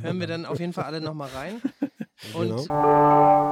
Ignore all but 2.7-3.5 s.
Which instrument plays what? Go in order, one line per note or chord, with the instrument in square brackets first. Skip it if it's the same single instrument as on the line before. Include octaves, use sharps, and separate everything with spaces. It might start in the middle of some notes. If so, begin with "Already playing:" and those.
Already playing: [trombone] D3 [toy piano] G5
[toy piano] A4
G5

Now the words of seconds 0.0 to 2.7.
Hören wir dann auf jeden Fall alle nochmal rein. Und Genau.